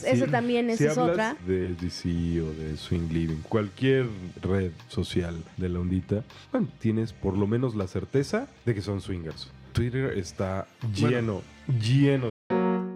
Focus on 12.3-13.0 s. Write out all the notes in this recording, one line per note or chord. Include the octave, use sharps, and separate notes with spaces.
F#3 A#3